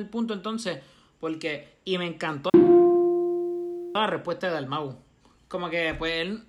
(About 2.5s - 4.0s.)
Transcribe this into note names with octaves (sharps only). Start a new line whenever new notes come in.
F4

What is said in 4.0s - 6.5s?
la respuesta de Dalmau. Como que, pues, él